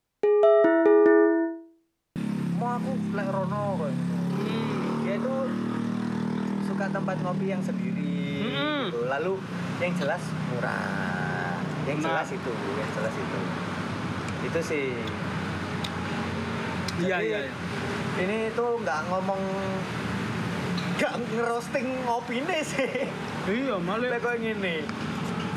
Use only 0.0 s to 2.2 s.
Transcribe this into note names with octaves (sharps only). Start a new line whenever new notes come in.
G#4
E5
E4
G#4
E4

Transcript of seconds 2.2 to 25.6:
mau aku lek rono kayak gitu. Hmm. dia itu suka tempat ngopi yang sendiri Mm-mm. gitu. lalu yang jelas murah yang Nah. jelas itu yang jelas itu itu sih Iya iya. iya. ini tuh nggak ngomong nggak ngerosting ngopi nih sih. Iya, malah. Lah kok gini.